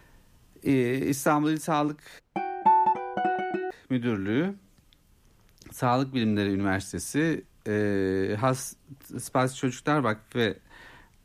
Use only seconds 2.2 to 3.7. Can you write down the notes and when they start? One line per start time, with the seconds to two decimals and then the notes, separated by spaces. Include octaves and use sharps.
2.36 F#4 G5
2.65 F#4 A5
2.86 A5
2.95 B4 G5
3.17 F#5
3.25 F#4
3.39 F#5
3.54 F#4